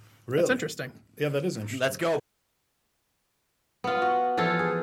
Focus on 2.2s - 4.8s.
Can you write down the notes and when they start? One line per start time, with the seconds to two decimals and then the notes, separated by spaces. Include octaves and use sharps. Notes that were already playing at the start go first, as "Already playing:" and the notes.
3.84 B3 F4
4.02 F#4
4.37 E3 F3 F4 A4
4.59 G#4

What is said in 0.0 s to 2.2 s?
Really? That's interesting. Yeah, that is interesting. Let's go.